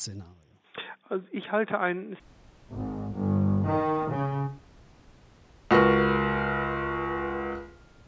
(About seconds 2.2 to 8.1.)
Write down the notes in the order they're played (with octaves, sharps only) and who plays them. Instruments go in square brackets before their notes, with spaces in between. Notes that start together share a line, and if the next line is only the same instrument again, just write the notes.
[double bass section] G#1
G1
D#3
C#3
[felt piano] C#2 F#4 A#4 B4 F6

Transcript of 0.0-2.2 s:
Szenario? Also ich halte ein